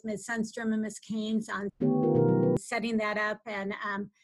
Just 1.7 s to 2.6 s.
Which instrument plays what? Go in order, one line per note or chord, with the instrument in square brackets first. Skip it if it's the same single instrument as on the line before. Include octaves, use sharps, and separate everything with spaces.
[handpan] D3 D#3 A3 B3 G4 C#5
D#3 F4 A#4
B2 D#3 F3 A#4
F#3
B4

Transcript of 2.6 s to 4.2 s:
setting that up and um,